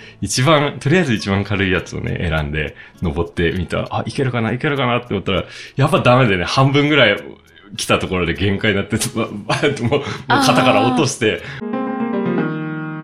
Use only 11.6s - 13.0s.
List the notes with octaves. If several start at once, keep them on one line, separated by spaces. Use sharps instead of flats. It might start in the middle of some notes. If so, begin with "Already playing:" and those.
Already playing: G#3 A#3
C4
C4
A#3
G3
F3
D#3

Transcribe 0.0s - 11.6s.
一番、とりあえず一番軽いやつをね、選んで、登ってみたら、あ、いけるかないけるかなって思ったら、やっぱダメでね、半分ぐらい来たところで限界になって、ばばーってもう、もう肩から落として、